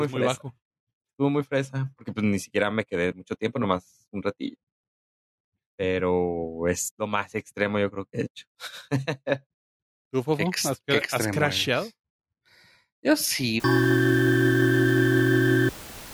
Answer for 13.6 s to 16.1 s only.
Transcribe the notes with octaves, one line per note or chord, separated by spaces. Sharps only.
B2 C#4 E4 F#4 G6 A6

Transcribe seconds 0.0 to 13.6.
muy muy fresa. bajo. Estuvo muy fresa, porque pues ni siquiera me quedé mucho tiempo, nomás un ratillo. Pero es lo más extremo yo creo que he hecho. ¿Tú, Fofo? Ex- ¿Has, has crasheado? Yo sí,